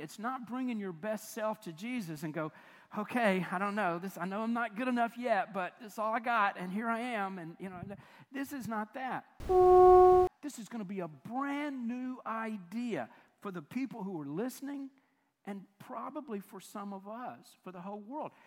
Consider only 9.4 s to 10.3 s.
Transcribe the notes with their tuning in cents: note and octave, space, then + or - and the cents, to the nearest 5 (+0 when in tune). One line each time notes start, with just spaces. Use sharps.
F#4 -20